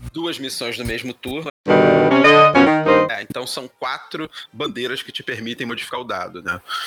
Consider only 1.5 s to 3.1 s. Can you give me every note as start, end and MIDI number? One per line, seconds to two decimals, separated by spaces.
1.68 2.08 43
1.68 2.08 47
1.68 2.08 50
1.68 2.08 51
1.68 2.08 55
2.10 2.21 48
2.10 2.21 61
2.24 2.47 50
2.24 2.47 75
2.54 2.63 42
2.54 2.63 47
2.54 2.63 53
2.54 2.63 61
2.67 2.81 51
2.86 3.01 43
2.86 3.01 51
2.86 3.01 58
2.86 3.01 63
2.86 3.01 72
2.86 3.01 75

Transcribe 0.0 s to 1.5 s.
duas missões no mesmo turno.